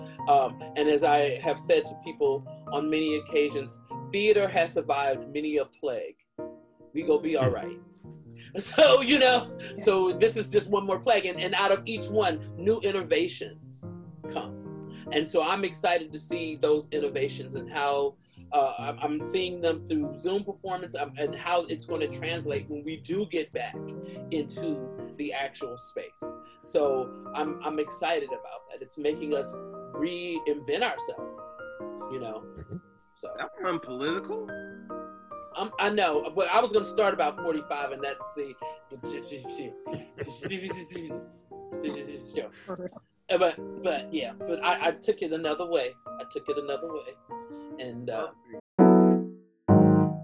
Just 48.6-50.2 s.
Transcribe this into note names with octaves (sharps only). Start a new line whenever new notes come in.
F#3 B3 E4 A4
G#2 D#3 F#3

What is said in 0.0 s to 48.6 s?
Um, and as I have said to people on many occasions, theater has survived many a plague. We go be all right. So, you know, so this is just one more plague. And, and out of each one, new innovations come. And so I'm excited to see those innovations and how uh, I'm- seeing them through Zoom performance um, and how it's going to translate when we do get back into the actual space. So I'm, I'm excited about that. It's making us reinvent ourselves, you know. So that was unpolitical. I'm, I know, but I was going to start about 45 and that's the. Uh, But but yeah, but I, I took it another way. I took it another way, and uh,